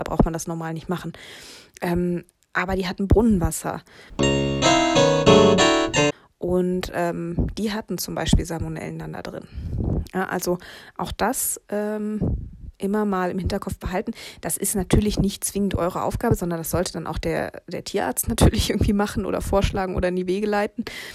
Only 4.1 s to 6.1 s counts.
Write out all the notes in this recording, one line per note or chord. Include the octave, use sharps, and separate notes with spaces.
C#2 A#5
C4 D#4 E4 C5 F5
D#3 B3 C#4 C#5
G2 D3 F#3 G#3 A3
D4 E4 F#4 A4 G5 A#5
D3 C5 A5 A#5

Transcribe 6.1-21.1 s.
Und ähm, die hatten zum Beispiel Salmonellen dann da drin. Ja, also auch das ähm, immer mal im Hinterkopf behalten. Das ist natürlich nicht zwingend eure Aufgabe, sondern das sollte dann auch der, der Tierarzt natürlich irgendwie machen oder vorschlagen oder in die Wege leiten.